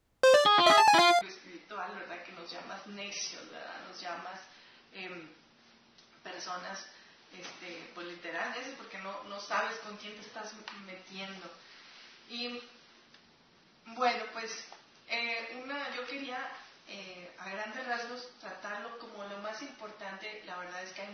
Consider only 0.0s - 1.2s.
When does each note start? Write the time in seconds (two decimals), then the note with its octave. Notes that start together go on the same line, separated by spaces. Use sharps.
0.23 C5
0.34 D5
0.46 G#4
0.58 F4
0.66 G#4 E5
0.78 A5
0.88 G#5
0.94 E4
0.99 F4 F5